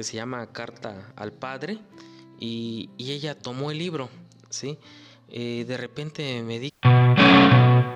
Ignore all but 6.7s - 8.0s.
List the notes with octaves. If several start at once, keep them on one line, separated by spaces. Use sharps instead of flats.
B2
F#3 A3 C#4
B2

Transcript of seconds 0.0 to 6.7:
se llama Carta al Padre. Y, y ella tomó el libro, ¿sí? Eh, de repente me di